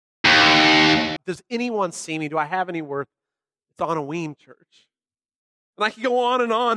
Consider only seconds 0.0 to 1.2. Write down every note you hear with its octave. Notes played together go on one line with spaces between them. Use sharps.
D#2